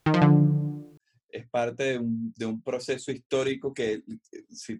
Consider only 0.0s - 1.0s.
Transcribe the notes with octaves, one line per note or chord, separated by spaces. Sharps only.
D#3
F3
D3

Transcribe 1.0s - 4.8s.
es parte de un, de un, proceso histórico que si